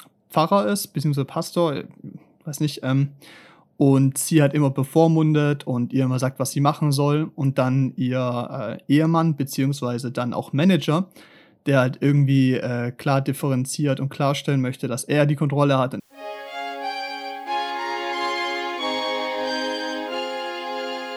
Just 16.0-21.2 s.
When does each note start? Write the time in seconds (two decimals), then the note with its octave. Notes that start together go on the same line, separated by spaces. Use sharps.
16.16 C#4 G#4 D#5
16.50 F5
16.82 G5
17.48 C#4 F4 G#4 G#5
17.80 A#5
18.13 C6
18.79 C4 D#4 G#4 C#6
19.45 G6
20.10 C4 F4 G#4 F6
20.76 F6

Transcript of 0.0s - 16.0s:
Pfarrer ist, beziehungsweise Pastor, äh, weiß nicht, ähm, und sie hat immer bevormundet und ihr immer sagt, was sie machen soll. Und dann ihr äh, Ehemann, beziehungsweise dann auch Manager, der halt irgendwie äh, klar differenziert und klarstellen möchte, dass er die Kontrolle hat und